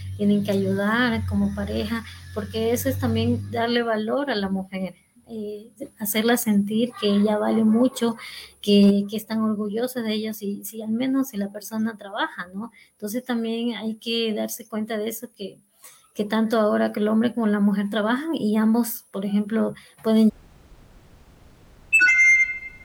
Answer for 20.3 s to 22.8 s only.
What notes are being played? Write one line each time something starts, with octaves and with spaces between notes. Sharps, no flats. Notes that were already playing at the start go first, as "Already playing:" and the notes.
E7
F#6
C7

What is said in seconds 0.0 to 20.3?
tienen que ayudar como pareja, porque eso es también darle valor a la mujer. Eh, hacerla sentir que ella vale mucho, que, que, están orgullosos de ella, si, si al menos si la persona trabaja, ¿no? Entonces también hay que darse cuenta de eso, que que tanto ahora que el hombre como la mujer trabajan y ambos, por ejemplo, pueden